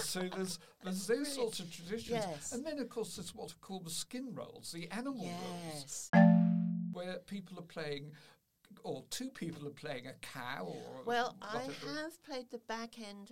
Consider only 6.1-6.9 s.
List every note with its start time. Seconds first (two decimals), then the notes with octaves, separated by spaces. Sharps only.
6.13 F3 A3 D5 G5 A6